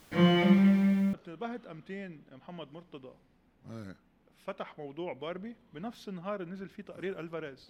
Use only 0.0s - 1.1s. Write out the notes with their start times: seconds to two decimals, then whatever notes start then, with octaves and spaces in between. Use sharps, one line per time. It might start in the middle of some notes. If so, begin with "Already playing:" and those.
0.13 F3
0.42 G3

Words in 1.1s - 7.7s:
بتنبهت أمتين محمد مرتضى. إيه فتح موضوع باربي بنفس النهار نزل فيه تقرير ألفاريز.